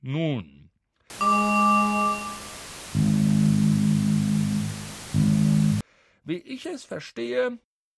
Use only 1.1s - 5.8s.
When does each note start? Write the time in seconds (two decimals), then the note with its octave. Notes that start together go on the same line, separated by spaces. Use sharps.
1.21 G#3 D6
2.95 G#1
5.14 G#1